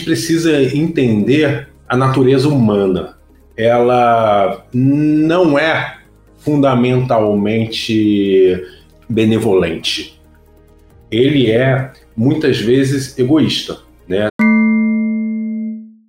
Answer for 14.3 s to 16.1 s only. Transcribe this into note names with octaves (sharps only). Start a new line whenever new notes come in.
A3 C7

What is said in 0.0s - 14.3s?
precisa entender a natureza humana. Ela não é fundamentalmente benevolente. Ele é muitas vezes egoísta, né?